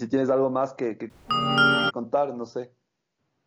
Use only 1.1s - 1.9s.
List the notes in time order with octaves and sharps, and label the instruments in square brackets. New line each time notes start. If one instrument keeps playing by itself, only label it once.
[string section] C#3 F3 A#3 D4 G4 [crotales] D#6
[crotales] F6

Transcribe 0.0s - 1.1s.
si tienes algo más que, que,